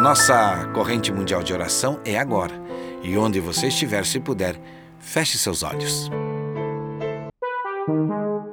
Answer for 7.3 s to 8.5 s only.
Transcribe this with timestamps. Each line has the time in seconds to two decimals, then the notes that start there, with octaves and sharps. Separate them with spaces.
7.42 B4
7.65 G4
7.88 D#3
8.09 G#3